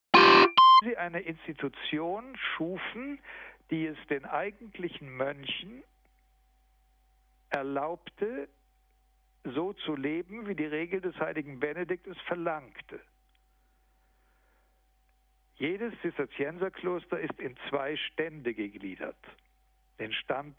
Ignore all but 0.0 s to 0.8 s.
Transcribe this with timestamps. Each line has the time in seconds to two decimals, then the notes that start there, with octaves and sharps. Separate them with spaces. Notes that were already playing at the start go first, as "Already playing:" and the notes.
0.15 F4 G4
0.58 C6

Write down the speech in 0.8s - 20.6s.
sie eine Institution schufen, die es den eigentlichen Mönchen erlaubte, so zu leben, wie die Regel des heiligen Benedikt es verlangte. Jedes Zisterzienserkloster ist in zwei Stände gegliedert den Stand